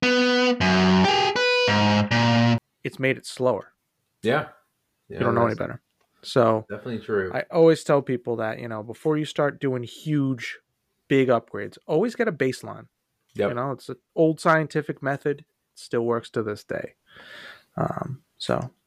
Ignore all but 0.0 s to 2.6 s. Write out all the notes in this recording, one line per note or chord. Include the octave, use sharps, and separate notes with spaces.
B3
F#2
G4 G#4
B4
G#2
A#2